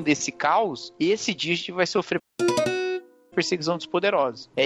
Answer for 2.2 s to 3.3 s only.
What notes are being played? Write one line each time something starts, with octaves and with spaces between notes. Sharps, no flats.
F4
B4
D#4
F#4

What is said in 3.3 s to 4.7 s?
perseguição dos poderosos. É